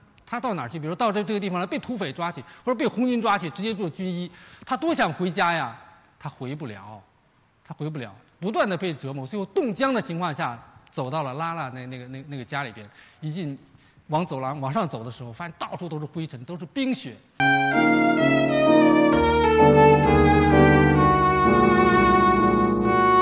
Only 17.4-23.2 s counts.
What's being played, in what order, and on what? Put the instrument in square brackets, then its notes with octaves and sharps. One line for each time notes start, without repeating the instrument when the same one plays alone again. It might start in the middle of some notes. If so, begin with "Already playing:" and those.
Already playing: [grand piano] C#3 [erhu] G5
[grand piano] F3 A#3 D#4 [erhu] F5
[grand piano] C#3 [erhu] E5
[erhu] D#5
[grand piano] F3 A#3 D#4
[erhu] D5
[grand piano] D#2 [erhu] A#4
[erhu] A4
[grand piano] D3 G3 B3 D4
[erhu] A4
[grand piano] D#2 [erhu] G#4
[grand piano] D3 G3 B3 D4 [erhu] G4
[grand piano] C2 [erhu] F#4
[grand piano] A#2 F3 G#3
C2
A#2 F3 G#3
[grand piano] A#2 [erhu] F#4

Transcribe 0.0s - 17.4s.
他到哪儿去？比如到这这个地方来，被土匪抓去，或者被红军抓去，直接做军医，他多想回家呀，他回不了，他回不了，不断的被折磨，最后冻僵的情况下，走到了拉拉那那个那那个家里边，一进。往走廊往上走的时候，发现到处都是灰尘，都是冰雪，